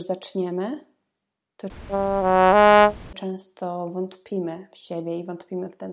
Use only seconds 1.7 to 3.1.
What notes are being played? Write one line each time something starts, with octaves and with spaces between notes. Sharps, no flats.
G3
F#3
G#3